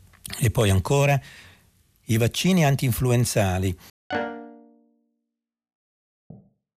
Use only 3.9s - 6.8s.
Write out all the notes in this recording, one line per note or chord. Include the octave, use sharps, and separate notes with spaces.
A#3 D4 F#5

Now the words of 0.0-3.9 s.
E poi ancora i vaccini anti-influenzali,